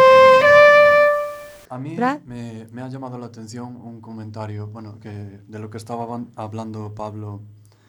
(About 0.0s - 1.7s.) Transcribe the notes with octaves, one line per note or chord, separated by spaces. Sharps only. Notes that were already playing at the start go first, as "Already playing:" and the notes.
Already playing: C5
D5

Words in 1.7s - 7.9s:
A mí me, me ha llamado la atención un comentario, bueno, que de lo que estaba hablando Pablo,